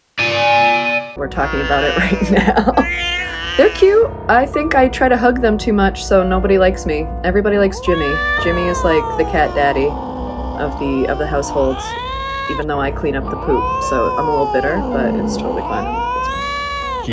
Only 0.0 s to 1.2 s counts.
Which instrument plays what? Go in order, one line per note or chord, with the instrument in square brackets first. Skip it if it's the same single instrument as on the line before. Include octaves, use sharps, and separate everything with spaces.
[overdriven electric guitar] D5 G#5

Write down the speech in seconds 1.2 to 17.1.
we're talking about it right now. They're cute. I think I try to hug them too much, so nobody likes me. Everybody likes Jimmy. Jimmy is like the cat daddy of the of the household, even though I clean up the poop. So I'm a little bitter, but it's totally fine. It's fine.